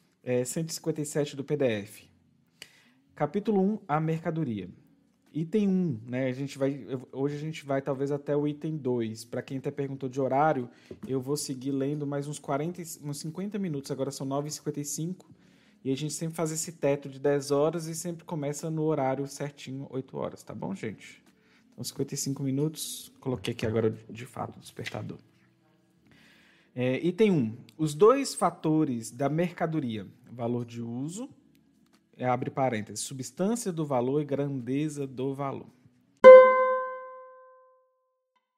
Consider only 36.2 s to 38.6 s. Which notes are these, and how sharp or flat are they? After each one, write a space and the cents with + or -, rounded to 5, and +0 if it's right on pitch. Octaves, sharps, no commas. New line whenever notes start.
C5 -25